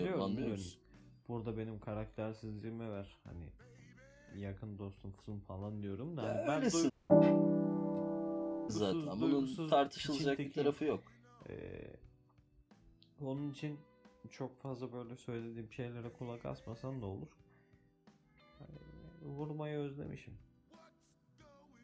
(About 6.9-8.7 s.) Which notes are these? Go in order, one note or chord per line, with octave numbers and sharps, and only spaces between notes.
E3 G3 D4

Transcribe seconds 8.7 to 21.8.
zaten. Bunun tartışılacak bir tarafı yok. Ee, onun için çok fazla böyle söylediğim şeylere kulak asmasan da olur. Hani vurmayı özlemişim.